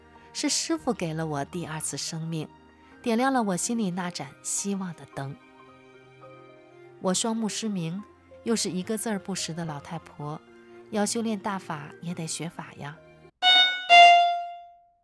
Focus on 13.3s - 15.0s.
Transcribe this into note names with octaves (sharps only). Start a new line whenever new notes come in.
F#5
F5